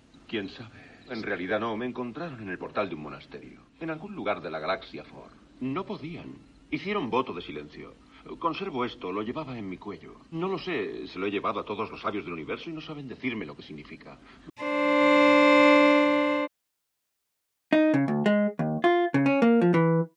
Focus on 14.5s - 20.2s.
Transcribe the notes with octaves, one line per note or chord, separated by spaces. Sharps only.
D4 C5
D#4
C#3
D2
G#3
D#2
F4
C#3
C#4
A#3
F3
E3